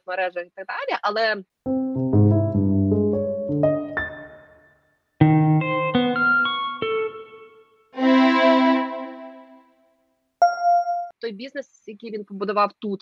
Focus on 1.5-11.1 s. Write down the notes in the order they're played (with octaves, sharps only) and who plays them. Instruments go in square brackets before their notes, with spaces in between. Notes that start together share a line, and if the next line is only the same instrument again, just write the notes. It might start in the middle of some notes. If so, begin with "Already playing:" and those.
[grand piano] C4
C3
G#2
E4
G2
G#3
C#5
D3
D#5
A6
[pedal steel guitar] D#3
C5
B3
F6
C#6
A4
[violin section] C4 E4
[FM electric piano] F5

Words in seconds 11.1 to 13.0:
той бізнес, який він побудував тут,